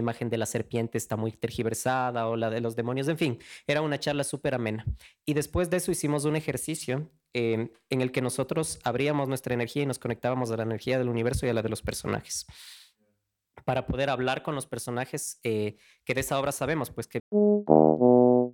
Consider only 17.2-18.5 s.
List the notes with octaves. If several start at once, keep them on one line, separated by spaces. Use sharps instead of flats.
G#3
D#2
B2